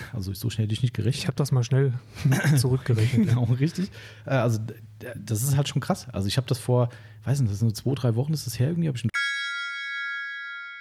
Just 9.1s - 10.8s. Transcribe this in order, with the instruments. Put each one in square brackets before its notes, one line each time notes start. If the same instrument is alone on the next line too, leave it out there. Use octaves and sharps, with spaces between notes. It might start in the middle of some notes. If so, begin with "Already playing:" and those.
[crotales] F6 G#6 B6 C#7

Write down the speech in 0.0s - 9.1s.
Also so schnell hätte ich nicht gerechnet. Ich habe das mal schnell zurückgerechnet. genau, richtig. Äh, also das ist halt schon krass. Also ich habe das vor, weiß nicht, das sind nur zwei, drei Wochen ist das her irgendwie, habe ich einen